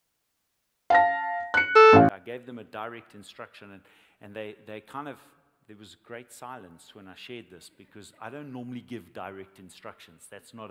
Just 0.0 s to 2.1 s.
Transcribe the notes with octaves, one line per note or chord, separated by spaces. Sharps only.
F5 A5 A#6
F#6 C#7
A4
A1 F5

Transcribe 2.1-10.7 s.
I gave them a direct instruction, and, and they, they kind of, there was great silence when I shared this because I don't normally give direct instructions. That's not